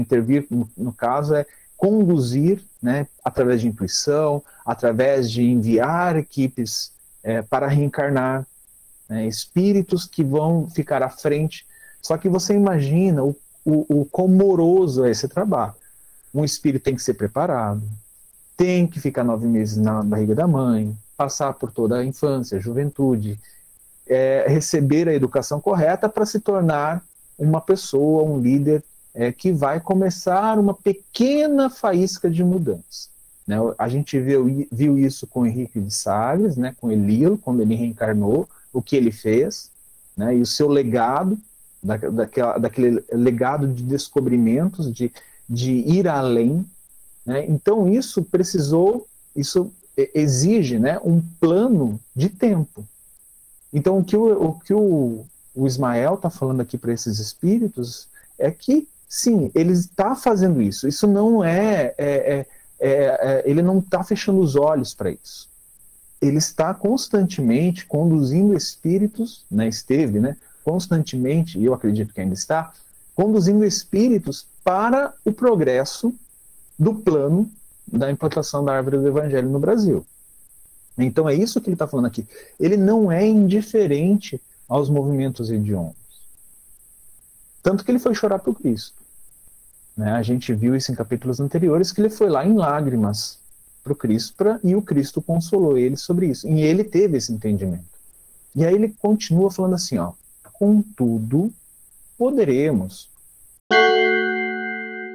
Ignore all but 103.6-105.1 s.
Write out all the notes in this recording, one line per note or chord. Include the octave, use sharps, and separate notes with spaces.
A3 F#4 F#6 G6 B6 C7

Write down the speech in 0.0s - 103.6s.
Intervir, no, no caso, é conduzir né, através de intuição, através de enviar equipes é, para reencarnar, né, espíritos que vão ficar à frente. Só que você imagina o, o, o quão moroso é esse trabalho. Um espírito tem que ser preparado, tem que ficar nove meses na barriga da mãe, passar por toda a infância, juventude, é, receber a educação correta para se tornar uma pessoa, um líder é, que vai começar uma pequena faísca de mudança. Né? A gente viu, viu isso com Henrique de Sagres, né, com Elilo, quando ele reencarnou, o que ele fez, né, e o seu legado, da, daquela, daquele legado de descobrimentos, de, de ir além, né? Então isso precisou, isso exige né, um plano de tempo. Então o que o, o, que o, o Ismael está falando aqui para esses espíritos é que, sim, ele está fazendo isso. Isso não é. é, é, é, é ele não está fechando os olhos para isso. Ele está constantemente conduzindo espíritos, né, esteve, né, constantemente, e eu acredito que ainda está, conduzindo espíritos para o progresso do plano da implantação da árvore do evangelho no Brasil. Então é isso que ele está falando aqui. Ele não é indiferente aos movimentos hediondos. Tanto que ele foi chorar para o Cristo. Né? A gente viu isso em capítulos anteriores, que ele foi lá em lágrimas para o Cristo pra, e o Cristo consolou ele sobre isso. E ele teve esse entendimento. E aí ele continua falando assim, ó, contudo, poderemos,